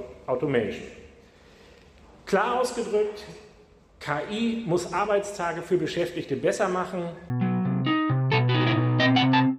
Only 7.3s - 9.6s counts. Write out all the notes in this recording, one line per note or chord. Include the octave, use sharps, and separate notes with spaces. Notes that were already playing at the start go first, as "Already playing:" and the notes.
Already playing: B2
F#3
C3
D#4
C3
B2 A4
F#4
D#4
F#4
E4
B2
C4 D#5
F#5
C3
A5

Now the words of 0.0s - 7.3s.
Automation. Klar ausgedrückt, KI muss Arbeitstage für Beschäftigte besser machen.